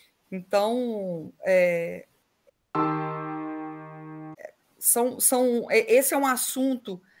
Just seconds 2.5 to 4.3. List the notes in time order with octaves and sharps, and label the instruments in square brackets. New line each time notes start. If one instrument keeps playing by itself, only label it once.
[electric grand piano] D#3 G4 A5 C6 E6